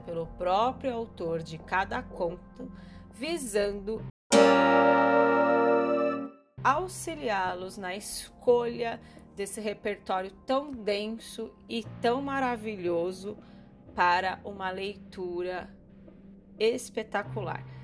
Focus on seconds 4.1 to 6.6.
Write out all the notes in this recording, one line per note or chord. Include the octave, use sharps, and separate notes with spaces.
A#2 G3 A#3 C#4 A#4 D5 E6